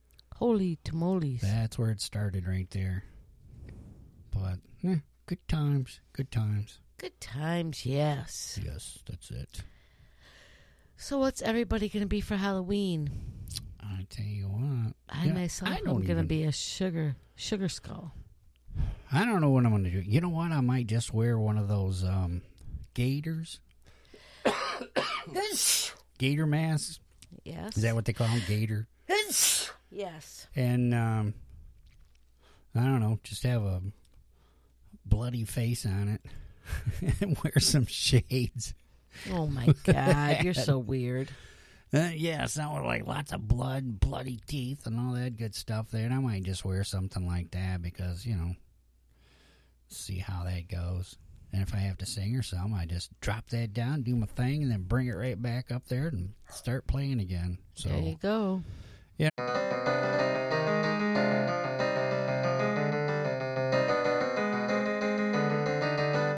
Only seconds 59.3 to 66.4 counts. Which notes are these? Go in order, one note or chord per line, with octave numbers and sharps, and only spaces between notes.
B2
B3
G3 C4
B2
C3 B3 D4
G3
D4
C3 C4 D#4
C3
D#3 D#4 G4
G#3
G#3 D#4 G4
G#3
C3 D4 F4
C3
F3
C3
G3 C4 D#4
C3
G3
C3
F3
G#3
D3
D3
G3
C3
C3
C3
G3 C4 D#4
B2 B3 D4
B2 B3 D4
B2 C4
G#3 B3
B2
G#3 C4
G#3
G#3 C4
G#3
D3 B3
D3
D3 C4
D3 D#4 G4
D3 D#4 G4
G3 B3 D4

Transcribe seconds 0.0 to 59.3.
Holy tamales. That's where it started right there. But, eh, good times, good times. Good times, yes. Yes, that's it. So what's everybody going to be for Halloween? I tell you what. I Yeah, myself I am don't going to even- be a sugar sugar skull. I don't know what I'm going to do. You know what? I might just wear one of those um, gaiters. Gator masks. Yes. Is that what they call them? Gator. yes. And um, I don't know. Just have a bloody face on it and wear some shades. Oh my god, you're so weird. Uh, yeah, so like lots of blood, bloody teeth, and all that good stuff there. And I might just wear something like that because you know, see how that goes. And if I have to sing or something, I just drop that down, do my thing, and then bring it right back up there and start playing again. So There you go. you